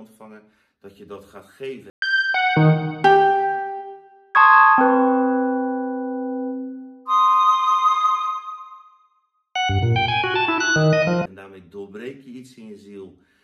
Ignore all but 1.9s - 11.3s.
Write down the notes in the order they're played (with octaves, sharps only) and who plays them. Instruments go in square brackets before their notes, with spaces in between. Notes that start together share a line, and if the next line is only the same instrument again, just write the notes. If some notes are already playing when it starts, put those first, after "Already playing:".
[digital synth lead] G6
F#5
D#3
[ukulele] G4
[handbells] A5 C6 C#6 D#6 G#6
C4 B4
[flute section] C6 D#6
[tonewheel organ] F#5
G2
A#2
G5
G#5
F#4
A5
E4
F#6
D#3
D#5
F3